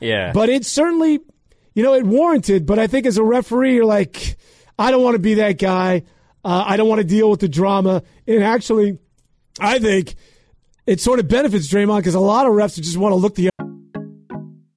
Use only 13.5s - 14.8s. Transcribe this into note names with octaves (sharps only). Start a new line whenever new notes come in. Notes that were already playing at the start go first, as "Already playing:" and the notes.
D#3 G#3 C#4 F4
D#3 G#3 C#4 G#4
D#3 G#3 B3 F#4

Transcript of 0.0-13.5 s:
Yeah. But it certainly, you know, it warranted, but I think as a referee you're like I don't want to be that guy. Uh, I don't want to deal with the drama. And actually, I think it sort of benefits Draymond because a lot of refs just want to look the